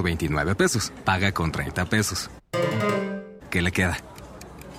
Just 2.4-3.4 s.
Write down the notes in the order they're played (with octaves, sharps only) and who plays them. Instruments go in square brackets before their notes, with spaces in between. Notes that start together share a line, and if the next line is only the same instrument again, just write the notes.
[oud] F3
D3
A2
G#3
G3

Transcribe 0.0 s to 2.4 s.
29 pesos, paga con 30 pesos.